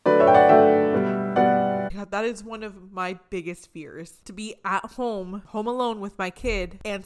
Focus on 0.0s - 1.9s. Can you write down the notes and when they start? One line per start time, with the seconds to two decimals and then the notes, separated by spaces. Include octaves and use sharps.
0.06 D3 F#3 A3 B4 D5
0.20 C#5 E5
0.27 G5
0.34 D5 F#5
0.49 D3 F#3 A3 E5 G5
0.93 B2 G3 B3
1.36 B2 G3 B3 D5 F#5